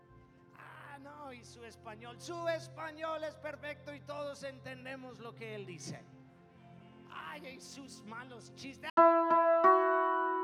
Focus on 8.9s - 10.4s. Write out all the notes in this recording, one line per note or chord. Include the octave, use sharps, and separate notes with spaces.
E4
E4
F#4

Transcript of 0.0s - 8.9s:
Ah, no, y su español, su español es perfecto y todos entendemos lo que él dice. Ay, y sus malos chistes.